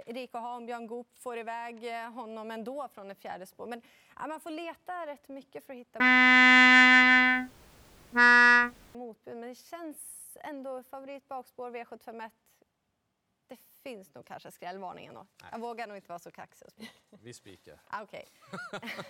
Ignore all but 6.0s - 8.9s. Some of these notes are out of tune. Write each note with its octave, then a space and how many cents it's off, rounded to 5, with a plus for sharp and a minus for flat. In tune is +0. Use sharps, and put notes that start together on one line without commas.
B3 +45
B3 -35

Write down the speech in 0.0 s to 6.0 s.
Rico Hahn, Björn Goop får iväg eh, honom ändå från det fjärde spår. Men, ja, man får leta rätt mycket för att hitta